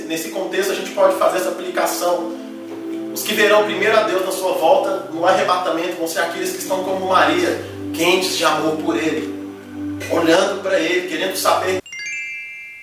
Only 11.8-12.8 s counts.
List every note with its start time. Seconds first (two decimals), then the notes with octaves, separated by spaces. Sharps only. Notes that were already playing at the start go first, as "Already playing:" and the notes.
11.86 F7
11.93 C7
11.99 G#6
12.06 D7
12.12 E7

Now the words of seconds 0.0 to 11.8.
nesse contexto a gente pode fazer essa aplicação. Os que verão primeiro a Deus na sua volta, no arrebatamento, vão ser aqueles que estão como Maria, quentes de amor por Ele, olhando para Ele, querendo saber